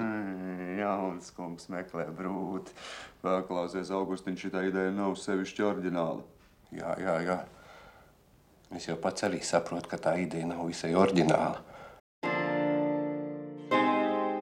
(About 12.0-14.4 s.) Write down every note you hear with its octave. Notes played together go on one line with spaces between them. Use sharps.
D3 F3 A#3 D4
G#3 C4 D#4 G4 C5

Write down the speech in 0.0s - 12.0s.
Mm, jauns kungs meklē brūti. Klausies, Augustiņš, šī ideja nav sevišķi oriģināla. Jā, jā, jā. Es jau pats arī saprotu, ka tā ideja nav visai oriģināla.